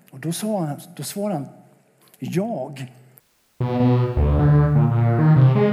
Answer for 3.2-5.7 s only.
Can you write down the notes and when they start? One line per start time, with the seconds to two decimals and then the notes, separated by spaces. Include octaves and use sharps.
3.60 B2
3.80 B2
4.17 D2
4.39 D3
4.75 A#2
4.91 A#2
5.18 D#3
5.36 C3
5.55 G#3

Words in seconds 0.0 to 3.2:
Och då, sa han, då svarade han, jag